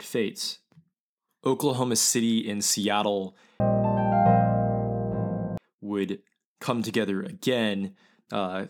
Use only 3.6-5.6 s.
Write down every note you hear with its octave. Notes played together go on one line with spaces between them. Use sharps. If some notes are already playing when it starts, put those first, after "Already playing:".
Already playing: A#1 A#2 G3 C4 C5 D#5
A5
G5
F5
A#1 A#2 G3 C4 C5 D#5
A1 A2 A3 C4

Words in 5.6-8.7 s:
would come together again uh,